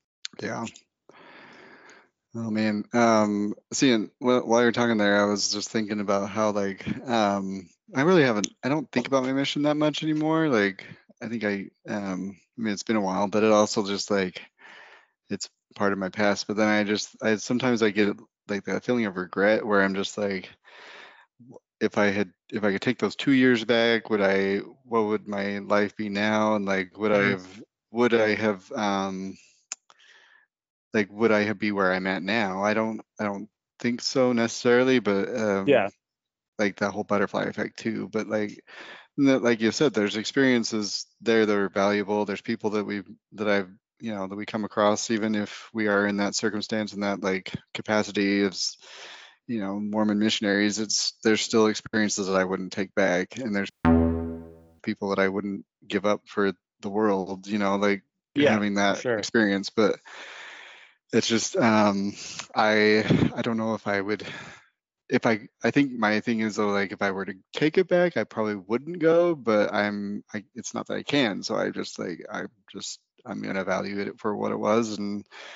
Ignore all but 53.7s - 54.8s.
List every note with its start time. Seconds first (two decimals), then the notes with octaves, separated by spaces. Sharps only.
53.85 E2